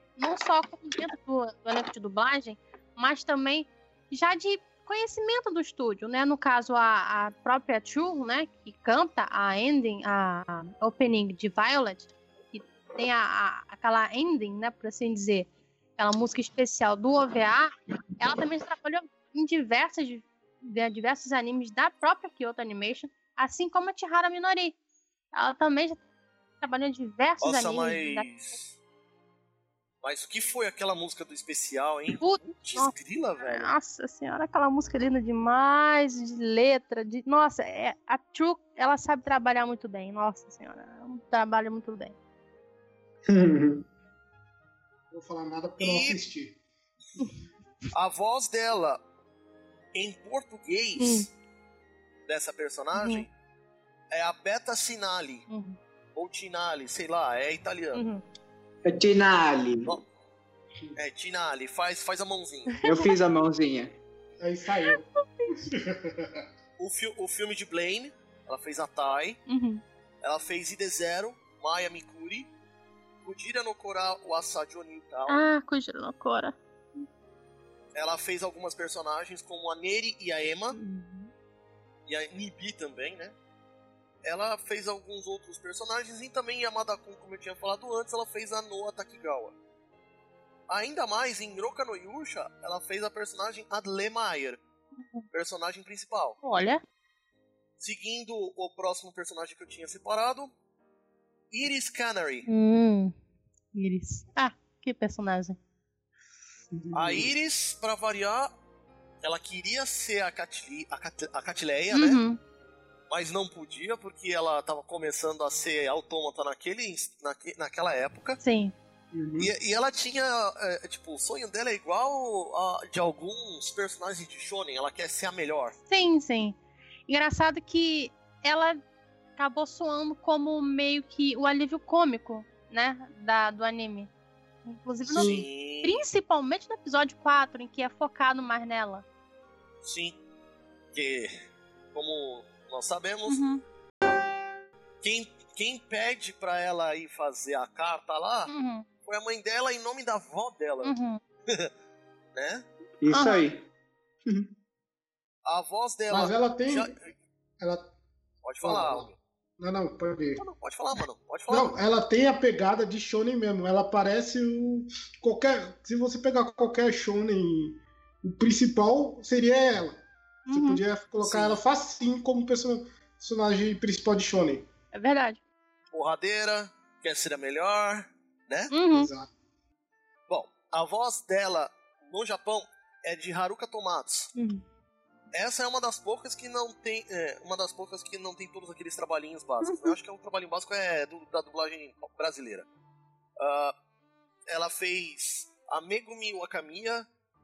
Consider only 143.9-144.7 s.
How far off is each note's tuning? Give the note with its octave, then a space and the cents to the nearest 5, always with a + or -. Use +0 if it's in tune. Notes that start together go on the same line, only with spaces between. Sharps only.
G4 -5 C#5 -45